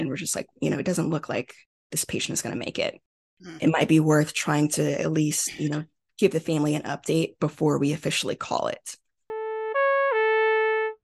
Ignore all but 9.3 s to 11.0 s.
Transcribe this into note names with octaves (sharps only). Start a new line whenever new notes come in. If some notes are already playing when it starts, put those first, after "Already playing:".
Already playing: A4
C#5
A4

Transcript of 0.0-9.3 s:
and we're just like you know it doesn't look like this patient is going to make it mm-hmm. it might be worth trying to at least you know give the family an update before we officially call it